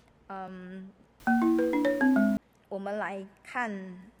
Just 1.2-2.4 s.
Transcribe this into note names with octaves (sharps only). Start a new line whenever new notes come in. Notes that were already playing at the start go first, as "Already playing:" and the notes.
A#3
E4
B4
D4
C#5
C4
G#3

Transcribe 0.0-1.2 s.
嗯，